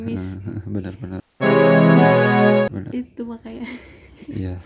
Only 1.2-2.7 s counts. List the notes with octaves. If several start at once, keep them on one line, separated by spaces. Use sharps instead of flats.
C3 E3 G#3 C#5
B2 G#3 B3